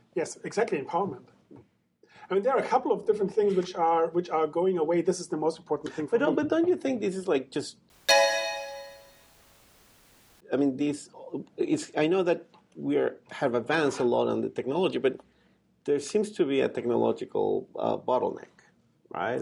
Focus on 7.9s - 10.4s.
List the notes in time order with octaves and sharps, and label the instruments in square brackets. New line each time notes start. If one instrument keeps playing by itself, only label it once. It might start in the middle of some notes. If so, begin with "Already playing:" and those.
[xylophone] C#5 E5 G#5 B5 A#6